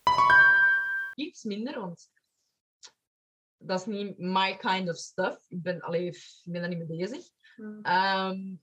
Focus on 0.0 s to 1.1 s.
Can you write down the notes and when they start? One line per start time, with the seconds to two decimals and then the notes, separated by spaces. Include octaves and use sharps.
0.07 B5
0.18 C#6
0.30 G6